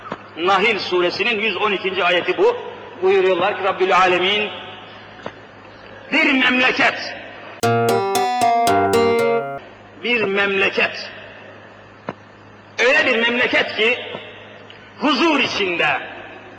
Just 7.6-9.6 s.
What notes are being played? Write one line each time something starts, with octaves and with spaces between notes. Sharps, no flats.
A#2
G3
B3
A#3
G2
A#3
C#3